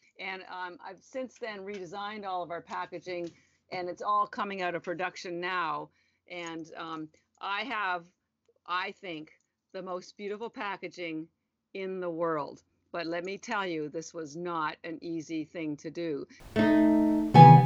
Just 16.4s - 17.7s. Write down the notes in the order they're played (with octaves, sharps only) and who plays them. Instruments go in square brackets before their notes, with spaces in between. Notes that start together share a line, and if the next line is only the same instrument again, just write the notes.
[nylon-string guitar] A3 D#4
[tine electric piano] C3 D#3 E3 [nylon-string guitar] G3 B3 G#5